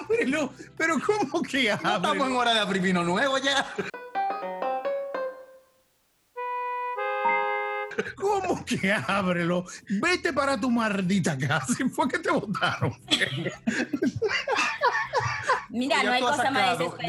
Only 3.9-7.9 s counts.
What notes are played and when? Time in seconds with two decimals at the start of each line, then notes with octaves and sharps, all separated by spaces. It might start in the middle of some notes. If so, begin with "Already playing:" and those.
3.94 B4
4.15 G4
4.30 G#4
4.42 F#3
4.62 C4
4.85 C#5
5.14 C5
6.37 B4
6.97 G#4 C5
7.25 A#5 C7